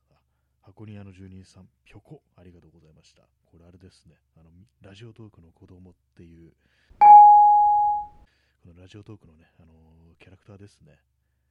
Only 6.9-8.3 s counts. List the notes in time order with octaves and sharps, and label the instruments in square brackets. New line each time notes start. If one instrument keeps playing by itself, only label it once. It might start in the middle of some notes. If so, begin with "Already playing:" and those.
[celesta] G#5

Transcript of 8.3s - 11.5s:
このラジオトークのね、あのキャラクターですね、